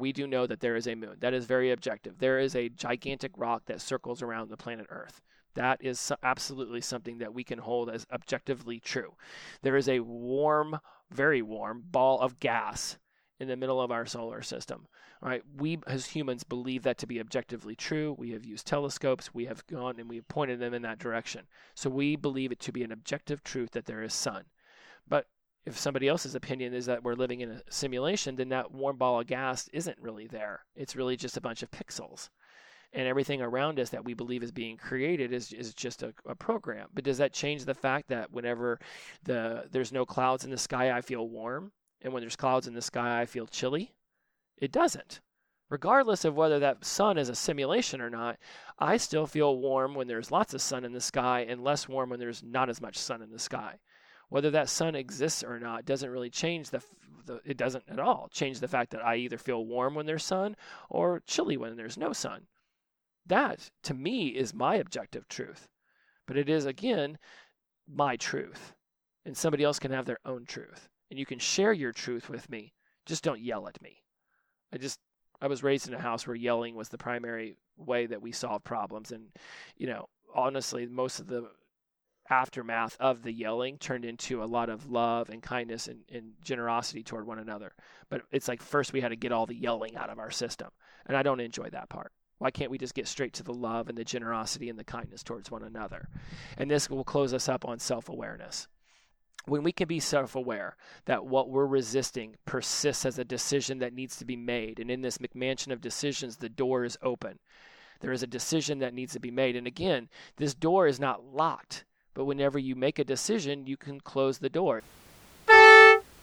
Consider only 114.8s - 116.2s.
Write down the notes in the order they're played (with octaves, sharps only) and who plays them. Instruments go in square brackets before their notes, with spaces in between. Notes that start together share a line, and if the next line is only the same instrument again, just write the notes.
[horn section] G4 A4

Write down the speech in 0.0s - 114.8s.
We do know that there is a moon. That is very objective. There is a gigantic rock that circles around the planet Earth. That is absolutely something that we can hold as objectively true. There is a warm, very warm ball of gas in the middle of our solar system. All right, we as humans believe that to be objectively true. We have used telescopes, we have gone and we have pointed them in that direction. So we believe it to be an objective truth that there is sun. But if somebody else's opinion is that we're living in a simulation, then that warm ball of gas isn't really there. It's really just a bunch of pixels and everything around us that we believe is being created is, is just a, a, program. But does that change the fact that whenever the there's no clouds in the sky, I feel warm, and when there's clouds in the sky, I feel chilly? It doesn't. Regardless of whether that sun is a simulation or not, I still feel warm when there's lots of sun in the sky and less warm when there's not as much sun in the sky. Whether that sun exists or not doesn't really change the, the it doesn't at all change the fact that I either feel warm when there's sun or chilly when there's no sun. That, to me, is my objective truth. But it is, again, my truth. And somebody else can have their own truth. And you can share your truth with me. Just don't yell at me. I just, I was raised in a house where yelling was the primary way that we solved problems. And, you know, honestly, most of the aftermath of the yelling turned into a lot of love and kindness and, and, generosity toward one another. But it's like first we had to get all the yelling out of our system. And I don't enjoy that part. Why can't we just get straight to the love and the generosity and the kindness towards one another? And this will close us up on self awareness. When we can be self aware that what we're resisting persists as a decision that needs to be made, and in this McMansion of decisions, the door is open. There is a decision that needs to be made. And again, this door is not locked. But whenever you make a decision, you can close the door.